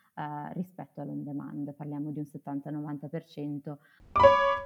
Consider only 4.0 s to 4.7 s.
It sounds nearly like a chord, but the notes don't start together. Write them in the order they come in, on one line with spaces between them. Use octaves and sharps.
D6 B5 C#5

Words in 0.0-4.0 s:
eh, rispetto all'on demand, parliamo di un 70-90%